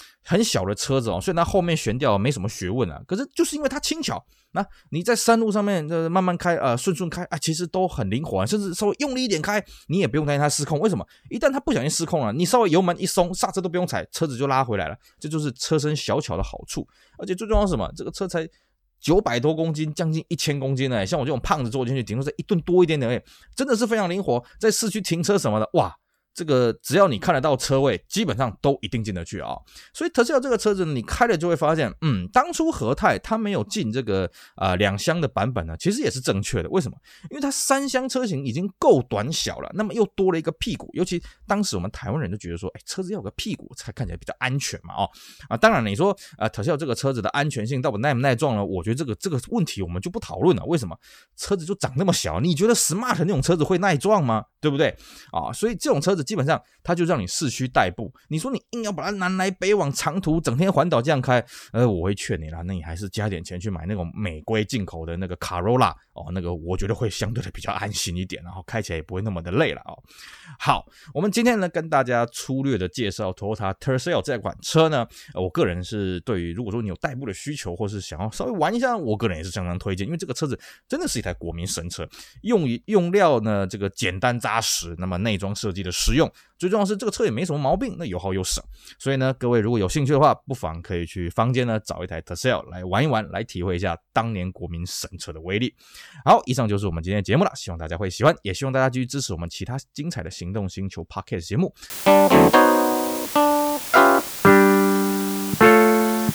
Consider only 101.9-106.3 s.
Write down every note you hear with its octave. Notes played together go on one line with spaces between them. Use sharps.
G3 D4
E2 D3 F#3 A3 C4
B3 D#4 F#4 C5 C#5
D4
C#4 F4 G4 B4 E5 F5
G3 D4 G4
A3 F4 A4 C#5